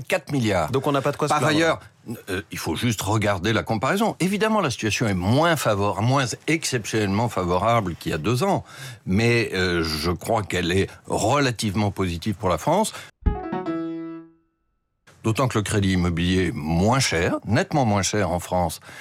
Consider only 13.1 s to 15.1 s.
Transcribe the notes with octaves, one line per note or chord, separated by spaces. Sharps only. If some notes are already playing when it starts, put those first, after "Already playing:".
D4 G#4
F#4
E4
F#3 F#4
E3 E4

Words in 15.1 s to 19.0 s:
D'autant que le crédit immobilier est moins cher, nettement moins cher en France